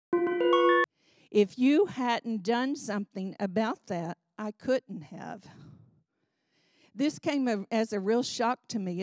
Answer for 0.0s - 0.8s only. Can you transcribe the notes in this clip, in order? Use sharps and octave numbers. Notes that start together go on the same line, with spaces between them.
F4
F4
B4
C#6
A6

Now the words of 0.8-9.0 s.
If you hadn't done something about that, I couldn't have. This came as a real shock to me.